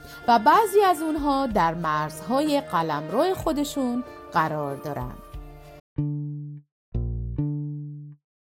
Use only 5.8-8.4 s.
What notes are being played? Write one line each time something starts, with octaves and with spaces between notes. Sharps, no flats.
D3
A#1
D3